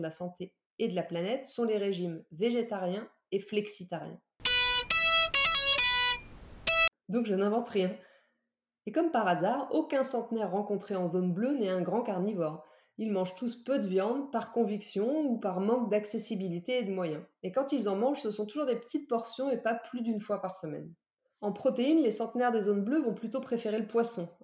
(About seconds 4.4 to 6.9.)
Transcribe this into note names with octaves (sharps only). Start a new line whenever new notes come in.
B4
E5
C#5
E5
C#5
B4
E5